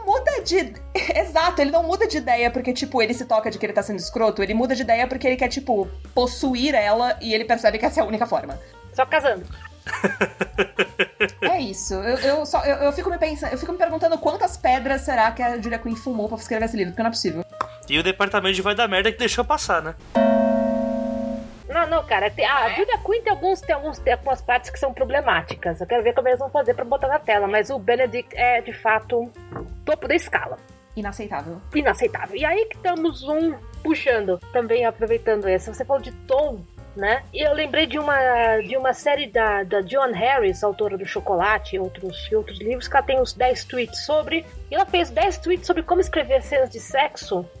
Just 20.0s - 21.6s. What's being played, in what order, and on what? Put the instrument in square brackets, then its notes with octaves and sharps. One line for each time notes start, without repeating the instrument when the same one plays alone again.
[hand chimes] A3 B3 C#5 E5 F5 A#5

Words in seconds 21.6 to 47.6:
Não, não, cara. Tem, a Julia Quinn tem, alguns, tem, alguns, tem algumas partes que são problemáticas. Eu quero ver como eles vão fazer pra botar na tela. Mas o Benedict é, de fato, topo da escala. Inaceitável. Inaceitável. E aí que estamos um puxando, também aproveitando essa. Você falou de tom né? E eu lembrei de uma, de uma série da, da John Harris, autora do Chocolate e outros, e outros livros, que ela tem uns 10 tweets sobre. E ela fez 10 tweets sobre como escrever cenas de sexo.